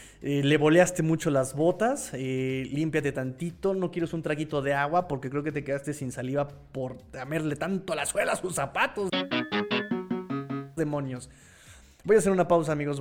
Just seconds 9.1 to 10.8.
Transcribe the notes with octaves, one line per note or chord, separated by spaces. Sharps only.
F#3 C#4
B2 D#4
G#2 G#4
B2 G#3
F#3
F#3
C#3
C#3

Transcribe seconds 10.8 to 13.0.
demonios. Voy a hacer una pausa, amigos.